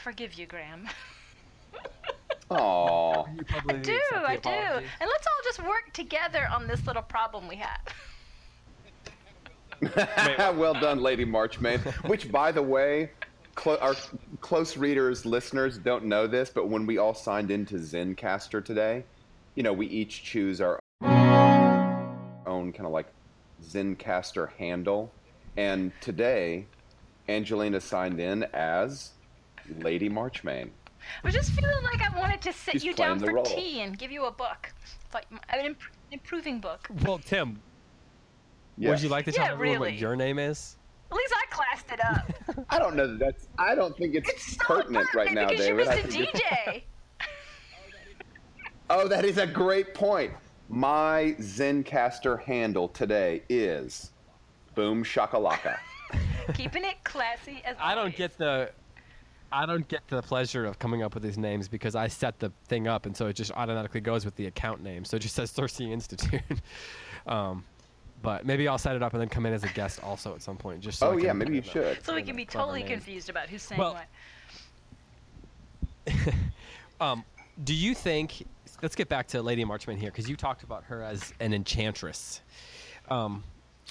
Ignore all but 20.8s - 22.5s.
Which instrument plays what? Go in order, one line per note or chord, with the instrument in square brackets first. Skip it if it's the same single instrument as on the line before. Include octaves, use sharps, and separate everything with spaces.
[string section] B2 F#3 C#4